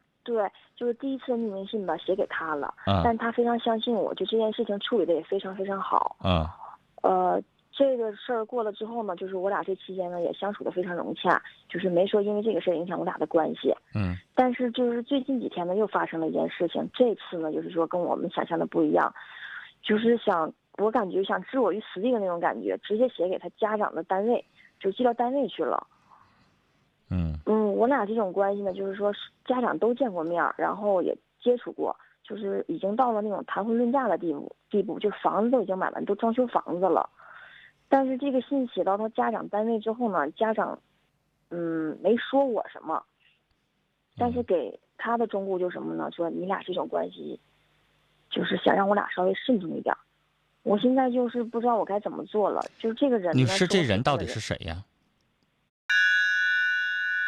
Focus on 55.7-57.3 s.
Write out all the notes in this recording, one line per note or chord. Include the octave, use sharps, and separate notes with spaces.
F#6 G#6 A6 D7 F7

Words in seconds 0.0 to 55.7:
对，就是第一次匿名信吧，写给他了。嗯。但他非常相信我，就这件事情处理的也非常非常好。嗯。呃，这个事儿过了之后呢，就是我俩这期间呢也相处的非常融洽，就是没说因为这个事儿影响我俩的关系。嗯。但是就是最近几天呢，又发生了一件事情，这次呢就是说跟我们想象的不一样，就是想。我感觉想置我于死地的那种感觉，直接写给他家长的单位，就寄到单位去了。嗯嗯，我俩这种关系呢，就是说家长都见过面，然后也接触过，就是已经到了那种谈婚论嫁的地步，地步就房子都已经买完，都装修房子了。但是这个信写到他家长单位之后呢，家长嗯没说我什么，但是给他的忠告就什么呢？说你俩这种关系，就是想让我俩稍微慎重一点。我现在就是不知道我该怎么做了，就是这个人。你是这人到底是谁呀？